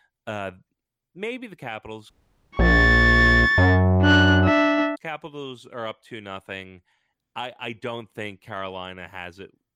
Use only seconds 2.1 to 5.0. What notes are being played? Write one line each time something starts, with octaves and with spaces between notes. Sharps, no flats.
A#1 C#6 A6
F#2
D4 F#6
D4 E5